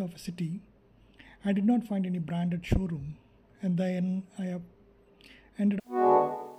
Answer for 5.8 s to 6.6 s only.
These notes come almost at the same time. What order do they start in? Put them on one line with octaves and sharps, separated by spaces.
B3 F#4 G#3 D4 D3